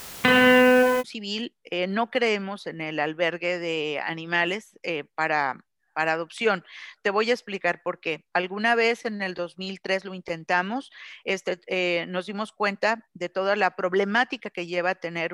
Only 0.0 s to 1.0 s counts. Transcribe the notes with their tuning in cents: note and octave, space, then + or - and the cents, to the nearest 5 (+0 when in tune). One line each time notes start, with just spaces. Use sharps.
B3 +35